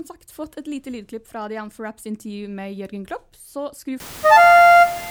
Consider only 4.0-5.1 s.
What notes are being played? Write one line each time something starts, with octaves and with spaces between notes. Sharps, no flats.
D#5
A5
F5